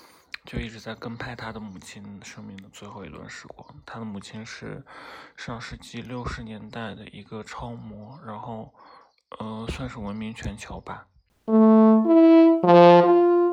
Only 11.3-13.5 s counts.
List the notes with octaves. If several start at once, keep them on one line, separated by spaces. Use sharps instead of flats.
A3
E4
F3
F4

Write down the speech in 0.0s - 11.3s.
就一直在跟拍他的母亲生命的最后一段时光。他的母亲是上世纪六十年代的一个超模，然后呃，算是闻名全球吧，